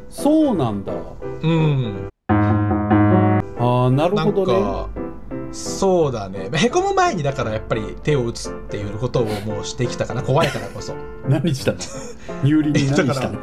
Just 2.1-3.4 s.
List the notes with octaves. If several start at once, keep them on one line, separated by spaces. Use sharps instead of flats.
G#2
G#2
G#2
G#2
F#3